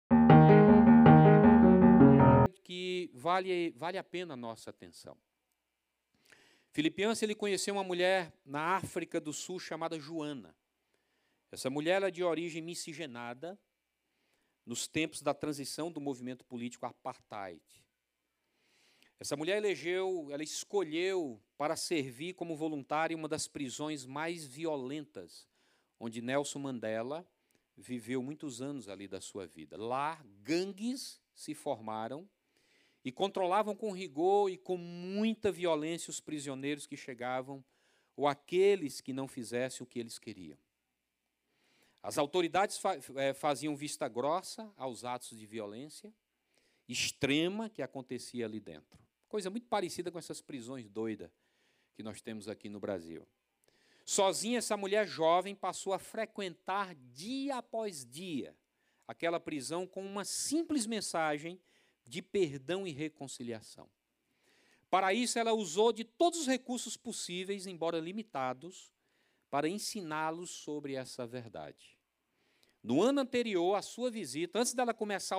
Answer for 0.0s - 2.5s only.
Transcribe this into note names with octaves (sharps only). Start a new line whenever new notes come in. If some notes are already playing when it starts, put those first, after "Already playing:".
D#2
D#3
G#3
D#2
D#2
D#3
G#3
D#2
F#3
D#2
C#3
E1